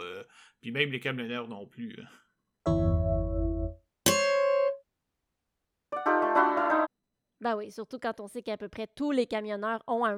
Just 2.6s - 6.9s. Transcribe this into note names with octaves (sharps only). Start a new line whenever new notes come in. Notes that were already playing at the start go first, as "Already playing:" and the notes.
G1 E2 E4 C#5 E5
C5 C#5
D5 F#5
D#4 F4 G4 A4
A3
D4 E4 F#4 C6
E4 F5
D#4 G5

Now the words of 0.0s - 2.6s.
Euh, puis même les camionneurs non plus. Hein.